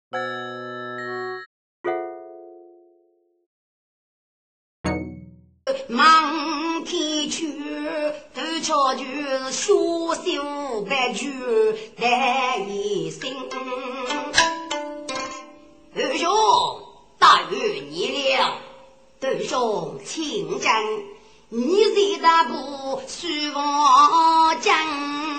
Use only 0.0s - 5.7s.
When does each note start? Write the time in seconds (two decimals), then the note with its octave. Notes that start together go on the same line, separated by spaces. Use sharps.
0.13 B2 C5 F#5 G#5 E6 G#6 A6
0.98 F#4 A#6
1.84 F4 G#4 A4 C5 E5 F#5
4.84 E2 B2 D3 F#3 D#4 C#7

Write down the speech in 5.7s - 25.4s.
忙去，都瞧就是血秀白驹来一心。二兄，大约你了，二兄请讲。你在大步须望将，